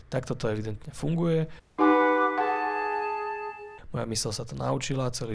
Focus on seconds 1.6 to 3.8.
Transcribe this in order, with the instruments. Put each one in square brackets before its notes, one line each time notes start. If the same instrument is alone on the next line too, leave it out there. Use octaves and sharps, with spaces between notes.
[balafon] D#4 G4 G#5 [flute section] B4 F#5 D6
[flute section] G#4 A5 [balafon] F#5